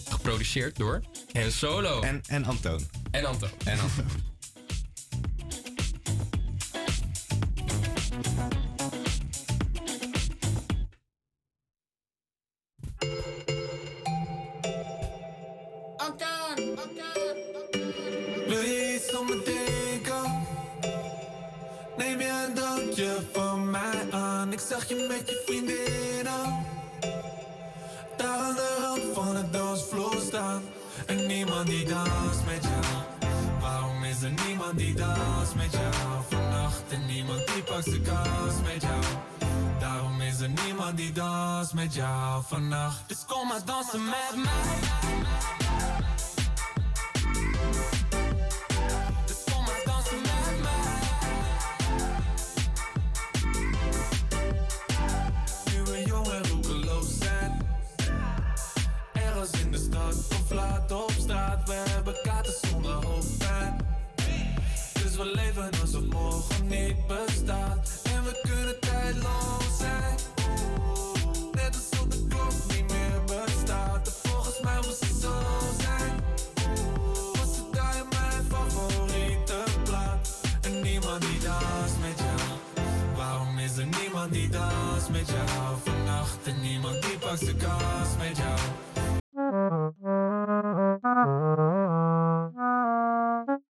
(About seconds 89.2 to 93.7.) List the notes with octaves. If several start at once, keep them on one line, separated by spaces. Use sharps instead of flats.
C#4
G3
E3
D#3
G3
G#3
G#3
G#3
E3
G3
B3
B3
C#3
D#3
D#3
G3
E3
B3
A#3
C#4